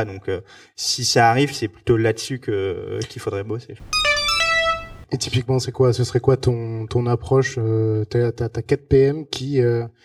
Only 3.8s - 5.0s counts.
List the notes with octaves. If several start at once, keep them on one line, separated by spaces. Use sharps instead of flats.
D#6
D5
D6
E6
E5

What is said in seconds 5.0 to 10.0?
Et typiquement, c'est quoi Ce serait quoi ton ton approche euh, T'as as, 4 PM qui euh,